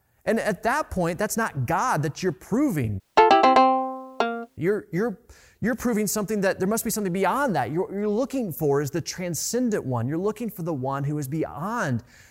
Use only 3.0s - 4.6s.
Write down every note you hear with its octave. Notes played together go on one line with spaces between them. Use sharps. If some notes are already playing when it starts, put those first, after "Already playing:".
F4 A4
E4 G4
C4 E4
C4
A#3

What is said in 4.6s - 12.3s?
You're, you're, you're proving something that there must be something beyond that. You're, you're looking for is the transcendent one. You're looking for the one who is beyond